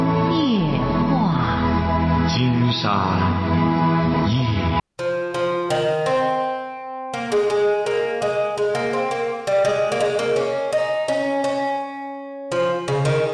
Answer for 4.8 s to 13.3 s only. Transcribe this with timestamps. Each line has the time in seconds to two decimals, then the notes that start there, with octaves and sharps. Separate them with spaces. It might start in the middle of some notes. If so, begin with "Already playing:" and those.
4.99 F3
5.34 F3
5.70 D#3
6.06 C4
7.14 A#3
7.32 G#3
7.50 G#3
7.86 A#3
8.22 G#3
8.58 G#3
8.75 A#3
8.93 C4
9.11 A#3
9.47 G3
9.65 G#3
9.92 A#3
10.00 G#3
10.19 A#3
10.36 C#4
10.73 D#4
11.08 C#4
11.44 C#4
12.52 F3
12.88 C#3
13.05 D#3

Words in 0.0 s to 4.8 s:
夜话，金山夜